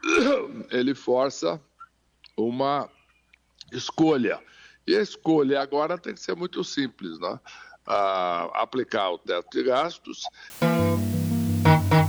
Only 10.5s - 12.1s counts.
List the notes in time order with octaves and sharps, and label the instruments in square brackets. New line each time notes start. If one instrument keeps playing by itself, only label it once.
[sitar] E3 [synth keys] A#3
[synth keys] G2
G3
E3
A#3
G2
[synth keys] F#2 [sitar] D#3
[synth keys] F#2
[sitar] D#3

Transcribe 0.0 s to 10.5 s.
ele força uma escolha. E a escolha agora tem que ser muito simples, né? A aplicar o teto de gastos